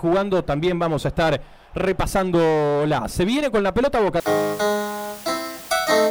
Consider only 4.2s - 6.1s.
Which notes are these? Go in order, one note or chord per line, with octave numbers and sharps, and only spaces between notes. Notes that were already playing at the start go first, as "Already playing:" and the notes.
G#2 D#3
G#3
C4 E4
E5 F#5 D6
A3 C4 D#4 D#5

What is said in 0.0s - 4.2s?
jugando, también vamos a estar repasándola. Se viene con la pelota Boca.